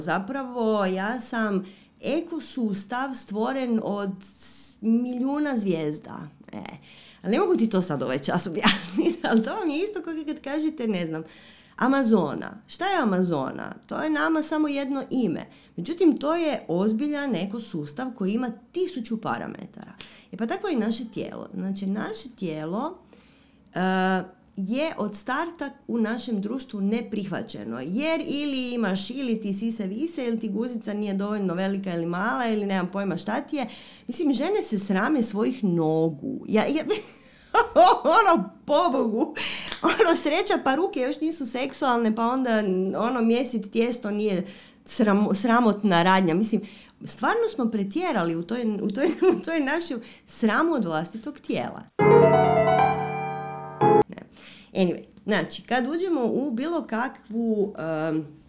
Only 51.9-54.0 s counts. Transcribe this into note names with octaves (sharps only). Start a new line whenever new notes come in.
F#2 D3 F#3 A3 G#4
A#4
E5
F#5
F5
E5
F#5
G5
C#3 F3 A3 G#5